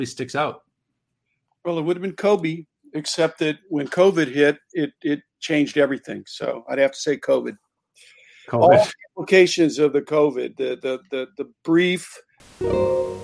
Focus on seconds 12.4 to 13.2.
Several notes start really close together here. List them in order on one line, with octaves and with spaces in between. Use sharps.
F#4 A#4 D#5 D5 C5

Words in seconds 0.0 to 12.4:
sticks out? Well, it would have been Kobe, except that when COVID hit, it it changed everything. So I'd have to say COVID. COVID. All implications of the COVID, the the the, the brief